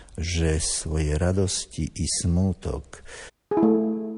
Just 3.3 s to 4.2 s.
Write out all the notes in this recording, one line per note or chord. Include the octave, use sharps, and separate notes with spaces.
G#4
E4
A3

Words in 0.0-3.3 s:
že svoje radosti i smútok